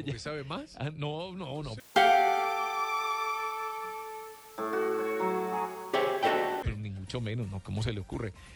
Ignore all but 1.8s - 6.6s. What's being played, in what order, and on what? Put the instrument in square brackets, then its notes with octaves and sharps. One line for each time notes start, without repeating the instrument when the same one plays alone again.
[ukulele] G4 F#5 [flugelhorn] A4 [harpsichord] F5 [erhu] D6
[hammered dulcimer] A2
F#4
C#5
F#3
G#4
[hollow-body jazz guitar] G4 G#4 C5 C#5 E5 G5
D4 F#4 A4 D#5 E5 G5